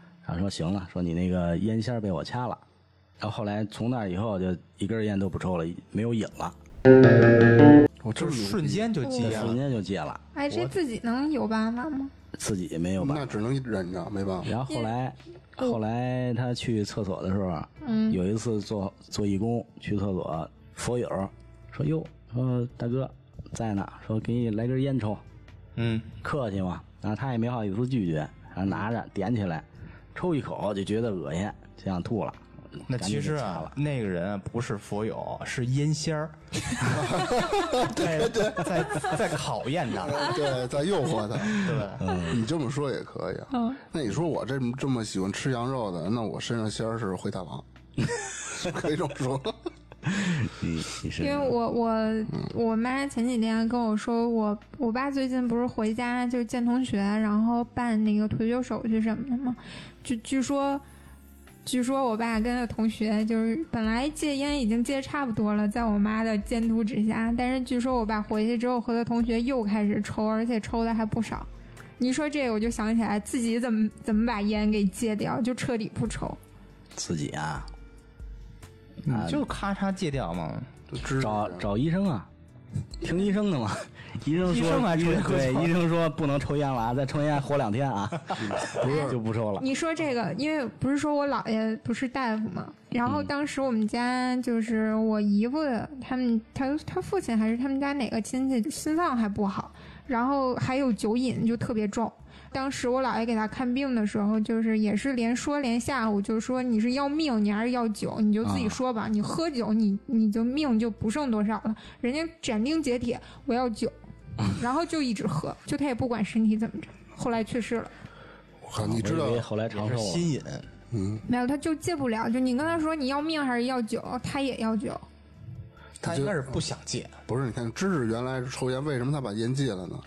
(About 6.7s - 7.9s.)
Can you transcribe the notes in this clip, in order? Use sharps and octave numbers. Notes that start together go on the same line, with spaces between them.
C3
A#2
A#2
A#2
D3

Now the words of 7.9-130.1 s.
我就是瞬间就戒了瞬。间就戒了，哎，这自己能有办法吗？自己没有办法。那只能忍着，没办法。然后后来，后来他去厕所的时候，嗯有一次做做义工去厕所，佛友说：“哟，说大哥在呢，说给你来根烟抽，嗯，客气嘛。”然后他也没好意思拒绝，然后拿着点起来，抽一口就觉得恶心，就想吐了。那其实啊那个人啊不是佛友，是烟仙儿，在在在考验他。对，在诱惑他。对，你这么说也可以啊。那你说我这么这么喜欢吃羊肉的，那我身上仙儿是灰太狼，可以这么说。你你是因为我我我妈前几天跟我说，我我爸最近不是回家就见同学，然后办那个退休手续什么的嘛，就据说。据说我爸跟那同学就是本来戒烟已经戒差不多了，在我妈的监督之下，但是据说我爸回去之后和他同学又开始抽，而且抽的还不少。你说这个，我就想起来自己怎么怎么把烟给戒掉，就彻底不抽。自己啊，你就咔嚓戒掉嘛。就知找找医生啊，听医生的嘛。医生说，医生还抽烟对医生说不能抽烟了啊，再抽烟活两天啊，不是就不抽了。你说这个，因为不是说我姥爷不是大夫嘛，然后当时我们家就是我姨夫，他们他他父亲还是他们家哪个亲戚心脏还不好，然后还有酒瘾就特别重。当时我姥爷给他看病的时候，就是也是连说连吓唬，就是说你是要命你还是要酒，你就自己说吧，你喝酒你你就命就不剩多少了。人家斩钉截铁我要酒，然后就一直喝，就他也不管身体怎么着，后来去世了。我靠，你知道后来长寿心瘾，没有，他就戒不了。就你跟他说你要命还是要酒，他也要酒。他应该是不想戒。不是？你看芝芝原来是抽烟，为什么他把烟戒了呢？